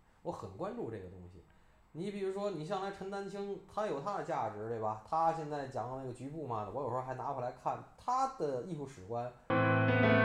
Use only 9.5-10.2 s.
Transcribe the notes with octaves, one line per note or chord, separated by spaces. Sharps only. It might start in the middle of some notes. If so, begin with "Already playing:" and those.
Already playing: A2 E3 C4
B3
A3